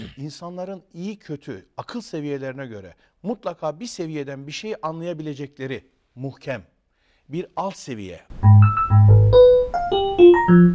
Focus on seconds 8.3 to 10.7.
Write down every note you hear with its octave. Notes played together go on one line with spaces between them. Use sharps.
G#2
E6
E6
G#2
G#1
B4
F5
G4
F4
A#5
F3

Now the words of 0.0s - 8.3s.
insanların iyi kötü, akıl seviyelerine göre mutlaka bir seviyeden bir şey anlayabilecekleri muhkem, bir alt seviye,